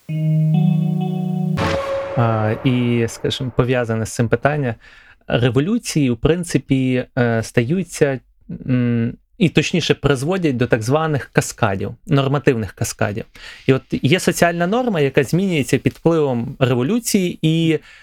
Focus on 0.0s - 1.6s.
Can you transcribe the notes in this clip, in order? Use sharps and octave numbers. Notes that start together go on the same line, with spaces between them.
D#3
F#3
F#3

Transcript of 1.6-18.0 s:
А, І, скажімо, пов'язане з цим питання. Революції, в принципі, е, стаються і точніше призводять до так званих каскадів, нормативних каскадів. І от є соціальна норма, яка змінюється під впливом революції, і